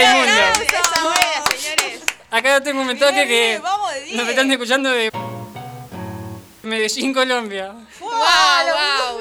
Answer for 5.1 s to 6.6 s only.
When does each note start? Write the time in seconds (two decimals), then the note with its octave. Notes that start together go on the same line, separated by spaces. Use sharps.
5.13 G2 A#2 G#3 F4 C#5 A#5
5.55 C#2 B2 F#5
5.92 F#2 A2 F#3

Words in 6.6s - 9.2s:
Medellín, Colombia. ¡Wow, Wow, wow!